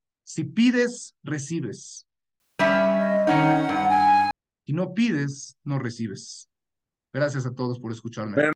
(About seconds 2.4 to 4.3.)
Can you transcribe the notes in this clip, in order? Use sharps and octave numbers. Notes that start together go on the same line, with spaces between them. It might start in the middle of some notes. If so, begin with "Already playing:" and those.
G3 C#4 E5
D#5
D#3 C#4 D#4 F#5
G2
G#5